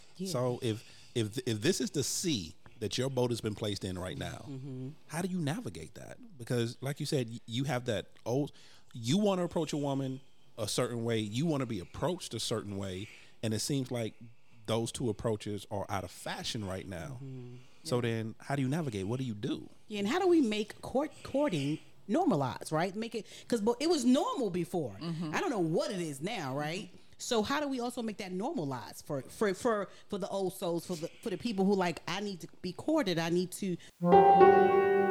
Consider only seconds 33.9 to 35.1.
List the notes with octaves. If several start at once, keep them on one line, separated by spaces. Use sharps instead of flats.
F3
F#3 G4
F#3
G3 F#4
G3